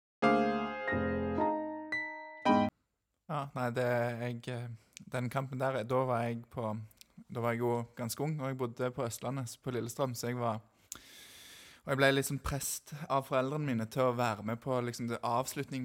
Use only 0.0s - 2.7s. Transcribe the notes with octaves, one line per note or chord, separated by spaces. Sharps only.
D2 A#3 G#4 C5 F5 D6
F1 A#6
D#4 A5 A#5
B6
E2 G#2 D#5 G5 B5